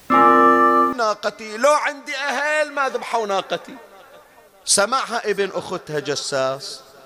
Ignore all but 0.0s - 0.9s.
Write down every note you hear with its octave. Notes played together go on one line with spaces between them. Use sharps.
C4 F4 A#4 D5 G#5 D6 E6